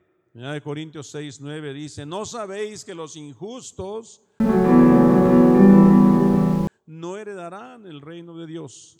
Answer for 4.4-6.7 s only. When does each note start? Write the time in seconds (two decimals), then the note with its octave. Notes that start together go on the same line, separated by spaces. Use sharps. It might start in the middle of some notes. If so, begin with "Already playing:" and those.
Already playing: C#3 A3
4.49 F#3
4.64 E2
4.78 C#3
4.94 A3
5.09 F#3
5.24 E2
5.40 C#3
5.54 G3
5.69 E3
5.85 E2
6.00 C#3
6.15 G3
6.30 E3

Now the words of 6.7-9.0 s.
no heredarán el reino de Dios.